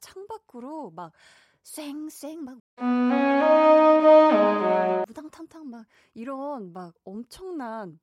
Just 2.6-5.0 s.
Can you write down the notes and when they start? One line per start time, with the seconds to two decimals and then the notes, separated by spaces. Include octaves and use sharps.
2.80 B3
3.10 C#4
3.40 D#4
4.02 D#4
4.32 G#3
4.63 F#3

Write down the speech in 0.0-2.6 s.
창밖으로 막 쌩쌩 막